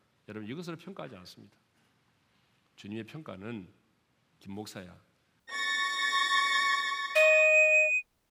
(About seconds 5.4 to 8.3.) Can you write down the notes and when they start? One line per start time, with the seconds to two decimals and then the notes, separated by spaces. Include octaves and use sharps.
5.51 C#6 A6 A#6
7.15 D#5 D#7